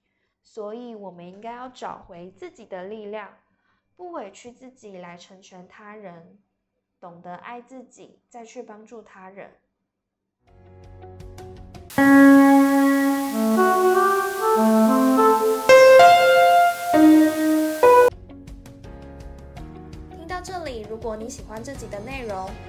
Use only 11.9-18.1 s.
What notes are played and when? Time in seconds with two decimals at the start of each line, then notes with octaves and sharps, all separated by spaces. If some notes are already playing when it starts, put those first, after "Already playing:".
11.98 C#4
13.28 A3
13.57 F#4
13.82 F#4
13.95 G4
14.40 A4
14.57 A3
14.88 C4
15.18 A4
15.69 C5
15.99 F5
16.93 D#4
17.83 B4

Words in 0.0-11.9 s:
所以，我们应该要找回自己的力量。不委屈自己来成全他人，懂得爱自己，再去帮助他人。